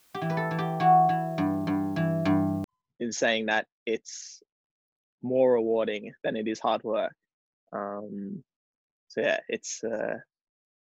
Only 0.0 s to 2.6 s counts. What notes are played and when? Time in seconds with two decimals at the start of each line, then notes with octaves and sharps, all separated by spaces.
0.14 G4
0.21 E3
0.30 B4
0.37 A4
0.51 E3
0.58 G4
0.80 E3 F#4
1.09 E3
1.38 G2
1.67 G2
1.96 E3
2.25 G2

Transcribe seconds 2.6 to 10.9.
in saying that it's more rewarding than it is hard work. Um so yeah it's uh